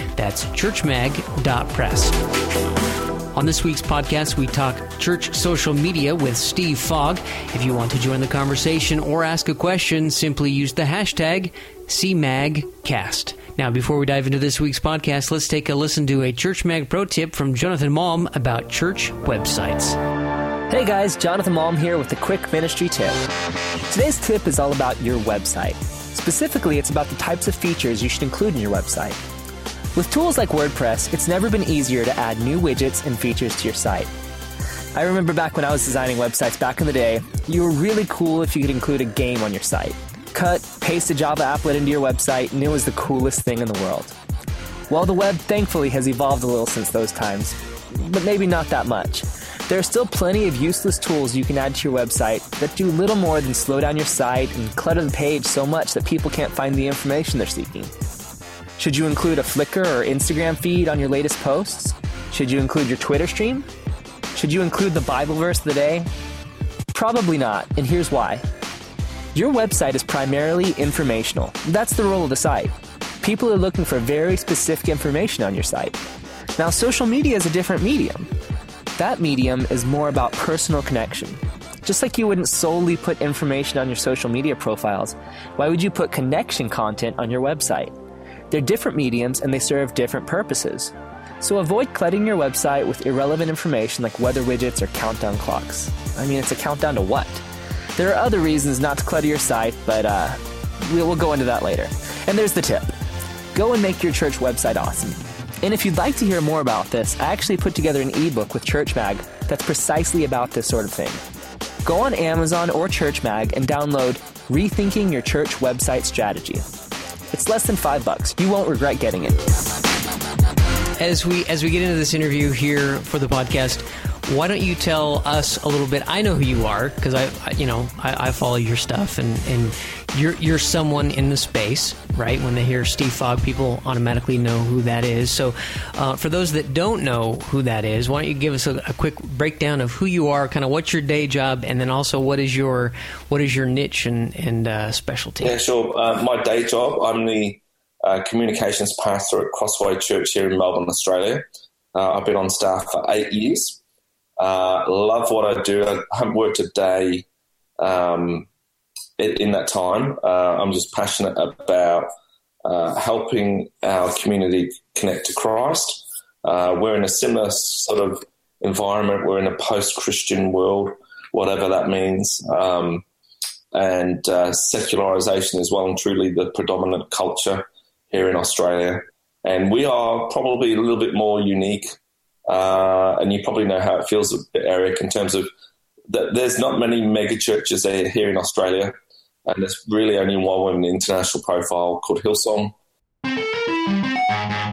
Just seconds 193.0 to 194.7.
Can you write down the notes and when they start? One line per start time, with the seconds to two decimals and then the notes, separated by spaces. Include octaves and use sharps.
193.24 C4
193.37 A4
193.54 A#4
193.68 E4
193.87 G3
194.03 C4
194.16 F#5
194.28 G#2
194.49 G#2